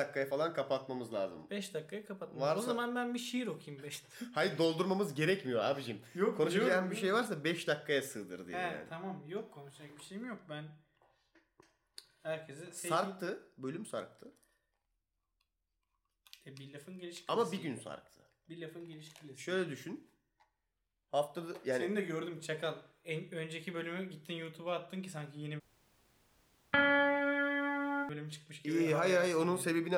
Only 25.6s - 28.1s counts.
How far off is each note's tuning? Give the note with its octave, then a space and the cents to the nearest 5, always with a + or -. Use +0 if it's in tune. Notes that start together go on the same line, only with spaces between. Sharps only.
C#4 +40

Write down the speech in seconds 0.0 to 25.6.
dakikaya falan kapatmamız lazım. 5 dakikaya kapatma. Varsa- O zaman ben bir şiir okuyayım 5 Hayır doldurmamız gerekmiyor abicim. Yok, Konuşacağım yok, bir şey varsa 5 dakikaya sığdır diye He yani. tamam yok konuşacak bir şeyim yok. Ben herkese sevgi... Sarktı, bölüm sarktı. E, bir lafın gelişi Ama bir gün sarktı. Bir lafın gelişi klasik. Şöyle düşün. Haftada yani Seni de gördüm çakal. En, önceki bölümü gittin YouTube'a attın ki sanki yeni